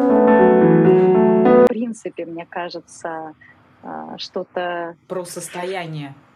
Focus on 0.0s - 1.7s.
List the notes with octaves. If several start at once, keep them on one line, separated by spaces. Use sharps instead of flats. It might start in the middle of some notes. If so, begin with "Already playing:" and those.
Already playing: B3 C#4
A3
B3
A3
F#3
E3
F#3
A3
B3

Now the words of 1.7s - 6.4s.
принципе, мне кажется, что-то... Про состояние.